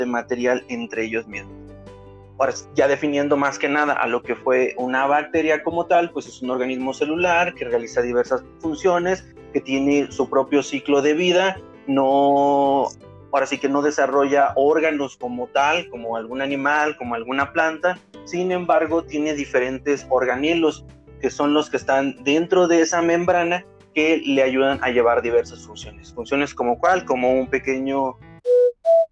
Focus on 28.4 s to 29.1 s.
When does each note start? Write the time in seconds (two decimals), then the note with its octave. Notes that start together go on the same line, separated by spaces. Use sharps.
28.46 B4
28.86 E5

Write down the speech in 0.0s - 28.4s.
de material entre ellos mismos ya definiendo más que nada a lo que fue una bacteria como tal, pues es un organismo celular que realiza diversas funciones, que tiene su propio ciclo de vida, no, ahora sí que no desarrolla órganos como tal, como algún animal, como alguna planta, sin embargo tiene diferentes organelos que son los que están dentro de esa membrana que le ayudan a llevar diversas funciones. Funciones como cuál, como un pequeño